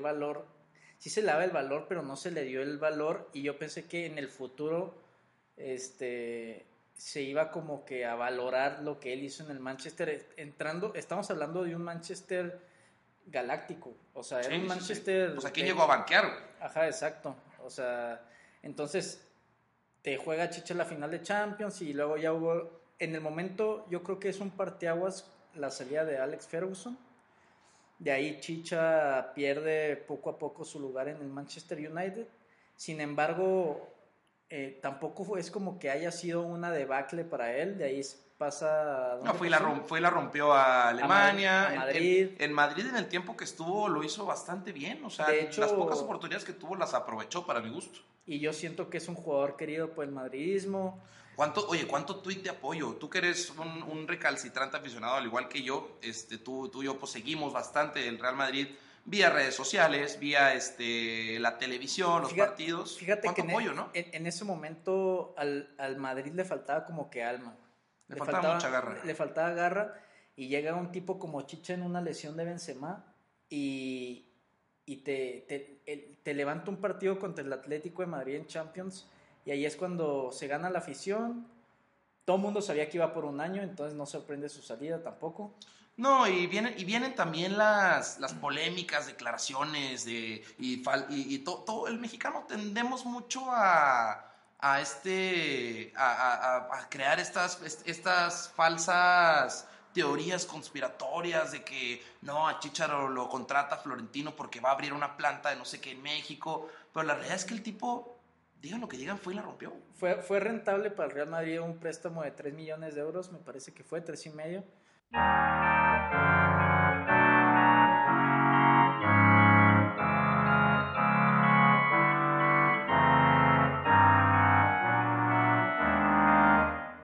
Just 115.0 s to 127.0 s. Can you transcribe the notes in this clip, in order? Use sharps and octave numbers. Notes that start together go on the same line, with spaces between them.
D#2 D#3 G3 G#5 A#5
G5 A5
F#2 D3 F3 F5 G5
F#5 G#5
B2 F#3 A3 D4 G5 A5
G#5 A#5
C#3 F#3 A#3 C#4 E4
A#5 C6
G#2 F3 G#3 C#4 B5 C#6
F2 C#3 E3 G#3 D6 E6
D#6 F6
C#3 F3 G#3 B3 D6 E6
B5 C#6
D3 G3 B3 E4
B5 C#6
F2 C#3 E3 A3 C4 A#5 C6
G2 D#3 G3 C4 G#5 A#5
F#5 G#5
A#2 F#3 B3 D4
E5 F#5
D#2 D#3 G#3 B3 D4
D#5 F5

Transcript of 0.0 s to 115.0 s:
valor sí se le daba el valor, pero no se le dio el valor y yo pensé que en el futuro este, se iba como que a valorar lo que él hizo en el Manchester. Entrando, estamos hablando de un Manchester galáctico, o sea, era Sí, un sí, Manchester... sí. Pues aquí llegó a banquear, güey. Ajá, exacto. O sea, entonces te juega Chicha la final de Champions y luego ya hubo... En el momento yo creo que es un parteaguas la salida de Alex Ferguson. De ahí Chicha pierde poco a poco su lugar en el Manchester United. Sin embargo, eh, tampoco es como que haya sido una debacle para él. De ahí pasa... No, fue y, la, fue y la rompió a Alemania. A Madrid. En, en, Madrid, en el tiempo que estuvo, lo hizo bastante bien. O sea, De hecho- las pocas oportunidades que tuvo las aprovechó para mi gusto. Y yo siento que es un jugador querido por el madridismo. ¿Cuánto, oye, cuánto tweet de apoyo? Tú que eres un, un recalcitrante aficionado, al igual que yo, este, tú, tú y yo pues seguimos bastante el Real Madrid, vía redes sociales, vía este, la televisión, los partidos. Fíjate que en, apoyo, ¿no? en, ese momento al, al, Madrid le faltaba como que alma. Le, faltaba, mucha garra. Le faltaba garra y llega un tipo como Chicha en una lesión de Benzema y, y te, te, te, levanta un partido contra el Atlético de Madrid en Champions y ahí es cuando se gana la afición. Todo el mundo sabía que iba por un año, entonces no sorprende su salida tampoco. No, y vienen, y vienen también las, las polémicas, declaraciones de, y, y, todo el mexicano tendemos mucho a, a este a, crear estas, estas falsas teorías conspiratorias de que no, a Chicharo lo contrata Florentino porque va a abrir una planta de no sé qué en México, pero la realidad es que el tipo, digan lo que digan, fue y la rompió. Fue, fue rentable para el Real Madrid un préstamo de 3 millones de euros, me parece que fue 3 y medio